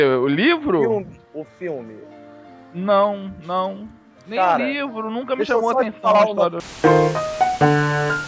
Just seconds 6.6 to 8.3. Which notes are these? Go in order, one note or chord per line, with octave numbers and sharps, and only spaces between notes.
D#3 F4 A4 C5
D#5 D#6
F#5
D3 F#5
F6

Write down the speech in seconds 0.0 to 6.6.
O livro? Filme, o filme. Não, não. Nem Cara, o livro, nunca me chamou a atenção a história.